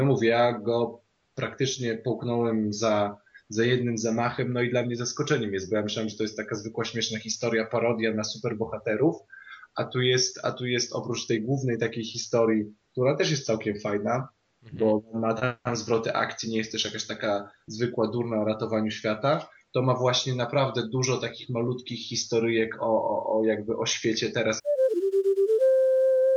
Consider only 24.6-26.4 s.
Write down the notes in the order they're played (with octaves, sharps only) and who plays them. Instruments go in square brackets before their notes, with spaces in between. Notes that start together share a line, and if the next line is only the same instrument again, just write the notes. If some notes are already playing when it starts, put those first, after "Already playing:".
[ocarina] D5
C5
A4
F4
G4
G4
G4
G4
A4
C5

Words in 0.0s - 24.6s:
No mówię, ja go praktycznie połknąłem za, za jednym zamachem, no i dla mnie zaskoczeniem jest, bo ja myślałem, że to jest taka zwykła śmieszna historia, parodia na superbohaterów, a tu jest, a tu jest oprócz tej głównej takiej historii, która też jest całkiem fajna, bo ma tam zwroty akcji, nie jest też jakaś taka zwykła durna o ratowaniu świata, to ma właśnie naprawdę dużo takich malutkich historyjek o, o, o jakby o świecie teraz,